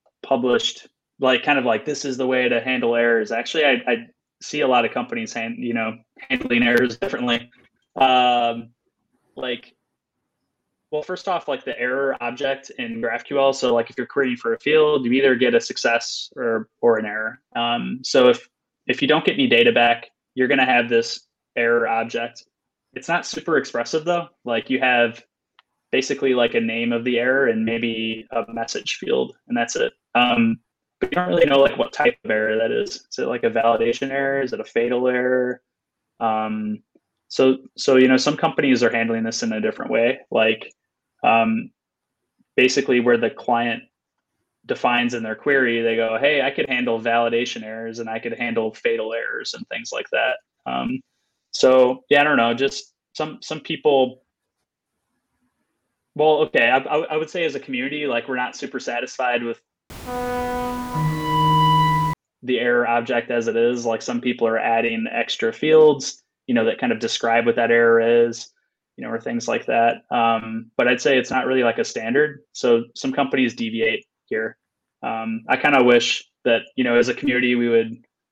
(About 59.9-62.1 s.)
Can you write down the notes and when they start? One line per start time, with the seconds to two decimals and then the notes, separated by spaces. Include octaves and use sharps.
60.07 B3
60.94 D#3 D4 B5